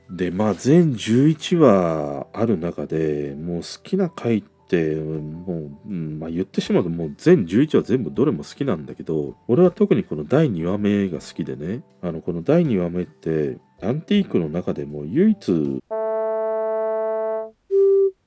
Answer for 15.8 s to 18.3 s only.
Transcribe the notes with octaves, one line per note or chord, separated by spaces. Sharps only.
A3
G4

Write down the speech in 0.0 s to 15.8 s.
でまあ全11話ある中でもう好きな回ってもう、まあ、言ってしまうともう全11話全部どれも好きなんだけど俺は特にこの第2話目が好きでね。あのこの第2話目ってアンティークの中でも唯一、